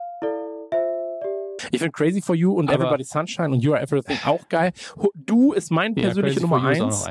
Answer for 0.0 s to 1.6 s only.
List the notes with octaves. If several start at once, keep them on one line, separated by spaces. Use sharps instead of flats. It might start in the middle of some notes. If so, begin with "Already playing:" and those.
Already playing: F5
E4 A4 D5
F4 C5 E5
G4 D5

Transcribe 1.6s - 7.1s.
Ich finde Crazy for You und Aber Everybody Sunshine und You Are Everything auch geil. Du ist mein persönliche ja, Nummer eins.